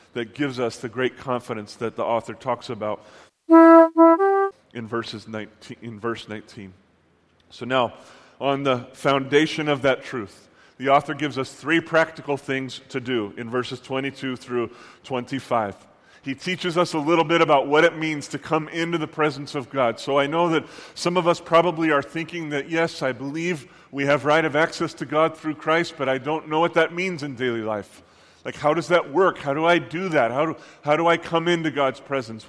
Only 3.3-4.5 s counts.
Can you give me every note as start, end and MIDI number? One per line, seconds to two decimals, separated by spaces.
3.49 3.81 64
3.95 4.13 64
4.18 4.44 67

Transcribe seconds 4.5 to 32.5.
in, verses 19, in verse 19. So now, on the foundation of that truth, the author gives us three practical things to do in verses 22 through 25. He teaches us a little bit about what it means to come into the presence of God. So I know that some of us probably are thinking that, yes, I believe we have right of access to God through Christ, but I don't know what that means in daily life. Like, how does that work? How do I do that? How do, how do I come into God's presence?